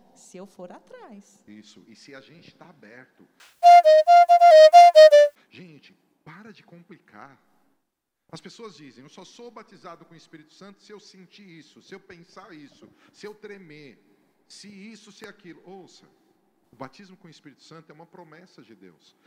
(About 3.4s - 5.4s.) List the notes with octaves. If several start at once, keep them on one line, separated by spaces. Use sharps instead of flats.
F5
D#5
F5
F5
F5
D#5
F5
D#5
D5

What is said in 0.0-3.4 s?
Se eu for atrás. Isso, e se a gente está aberto.